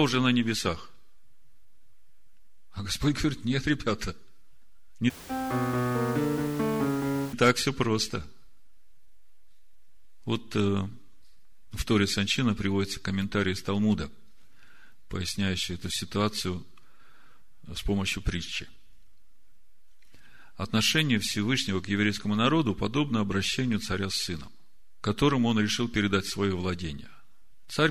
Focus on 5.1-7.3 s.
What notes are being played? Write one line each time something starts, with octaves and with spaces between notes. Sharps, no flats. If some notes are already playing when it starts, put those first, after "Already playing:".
C4
B2
B2
A#3
D3
D3
A3
C#3
C#3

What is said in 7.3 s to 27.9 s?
так все просто. Вот э, в Торе Санчина приводится комментарий из Талмуда– поясняющий эту ситуацию с помощью притчи. Отношение Всевышнего к еврейскому народу подобно обращению царя с сыном, которому он решил передать свое владение. Царь